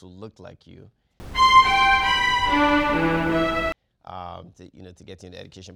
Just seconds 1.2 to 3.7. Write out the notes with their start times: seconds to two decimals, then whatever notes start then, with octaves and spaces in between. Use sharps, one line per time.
1.36 C6
1.66 G5
2.04 B5
2.49 D4
2.95 E3
3.31 E5